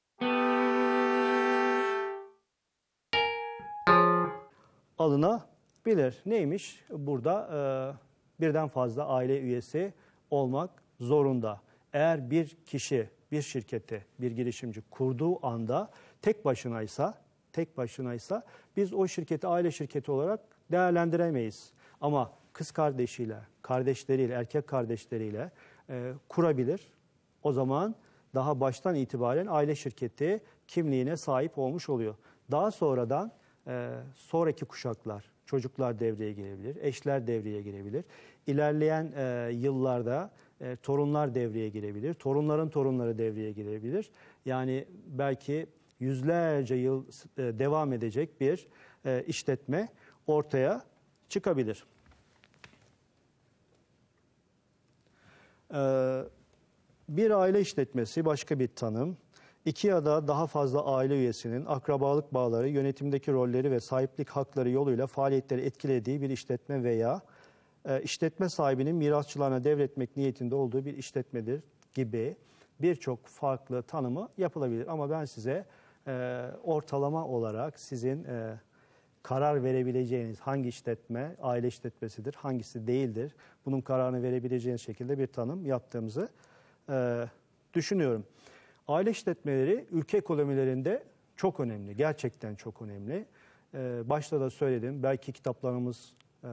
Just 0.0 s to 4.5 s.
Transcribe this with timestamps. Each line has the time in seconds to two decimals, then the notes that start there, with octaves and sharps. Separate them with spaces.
0.21 A3 B3 G4
3.13 A#4 G#5
3.87 F3 G#4 C#5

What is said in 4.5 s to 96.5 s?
alınabilir. Neymiş? Burada e, birden fazla aile üyesi olmak zorunda. Eğer bir kişi bir şirketi, bir girişimci kurduğu anda tek başınaysa, tek başınaysa biz o şirketi aile şirketi olarak değerlendiremeyiz. Ama kız kardeşiyle, kardeşleriyle, erkek kardeşleriyle e, kurabilir. O zaman daha baştan itibaren aile şirketi kimliğine sahip olmuş oluyor. Daha sonradan e, sonraki kuşaklar, çocuklar devreye girebilir, eşler devreye girebilir. İlerleyen e, yıllarda e, torunlar devreye girebilir, torunların torunları devreye girebilir. Yani belki yüzlerce yıl e, devam edecek bir e, işletme ortaya çıkabilir. Ee, bir aile işletmesi başka bir tanım. İki ya da daha fazla aile üyesinin akrabalık bağları, yönetimdeki rolleri ve sahiplik hakları yoluyla faaliyetleri etkilediği bir işletme veya e, işletme sahibinin mirasçılarına devretmek niyetinde olduğu bir işletmedir gibi birçok farklı tanımı yapılabilir. Ama ben size e, ortalama olarak sizin e, karar verebileceğiniz hangi işletme aile işletmesidir, hangisi değildir, bunun kararını verebileceğiniz şekilde bir tanım yaptığımızı e, düşünüyorum. Aile işletmeleri ülke ekonomilerinde çok önemli, gerçekten çok önemli. E, başta da söyledim, belki kitaplarımız